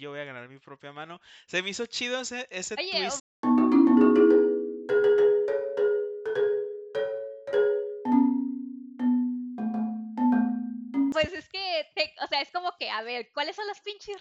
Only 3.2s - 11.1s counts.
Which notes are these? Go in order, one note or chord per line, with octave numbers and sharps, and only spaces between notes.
B3 D#4
D#4 F#4
C#4 E4
B3 D#4
G#4
D#4 F#4
E4 G#4
G#4 B4
G#4 B4
G#4 B4
G#4 B4
A4 C#5
G#4 B4
A4
G#4 B4
A4 C#5
C#5
G#4 B4
B3
C#4
B3
A3
A3
B3
A3
C#4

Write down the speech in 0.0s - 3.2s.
yo voy a ganar mi propia mano. Se me hizo chido ese, ese Oye, twist.